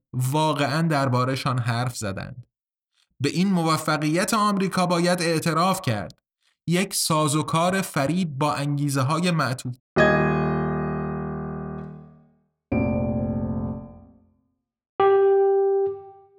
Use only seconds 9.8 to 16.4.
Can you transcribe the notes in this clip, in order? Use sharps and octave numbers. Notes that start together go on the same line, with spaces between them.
D#1 D#5 G#6
F1 A#1 C4 D7
G4